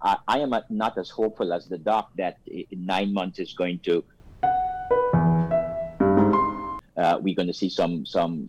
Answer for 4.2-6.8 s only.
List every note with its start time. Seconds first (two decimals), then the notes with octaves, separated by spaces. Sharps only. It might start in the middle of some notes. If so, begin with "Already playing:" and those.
4.43 F#5
4.91 B4
5.13 E2
5.51 E5
6.00 G2
6.17 G#2
6.33 C6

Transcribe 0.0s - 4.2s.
I, I, am not as hopeful as the doc that in nine months is going to